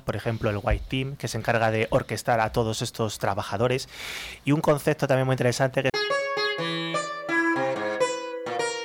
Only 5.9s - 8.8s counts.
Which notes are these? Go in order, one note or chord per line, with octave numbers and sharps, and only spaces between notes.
G#4
C#5
G#4
E3
D5
E4
C3
G#2
B4
A#2
A#4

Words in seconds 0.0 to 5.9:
por ejemplo el White Team, que se encarga de orquestar a todos estos trabajadores, y un concepto también muy interesante que